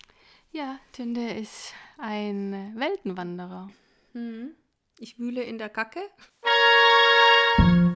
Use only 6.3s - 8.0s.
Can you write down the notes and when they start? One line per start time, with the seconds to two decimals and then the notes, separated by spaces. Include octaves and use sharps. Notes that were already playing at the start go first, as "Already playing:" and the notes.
6.46 A#4 C#5 A#5 C#6 F6 G#6
7.58 F3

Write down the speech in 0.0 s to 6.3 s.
Ja, Tünde ist ein Weltenwanderer. Ich wühle in der Kacke.